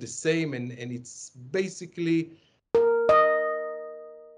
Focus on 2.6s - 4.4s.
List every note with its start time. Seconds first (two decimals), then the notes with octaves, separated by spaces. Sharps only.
2.75 A#4
3.09 D#5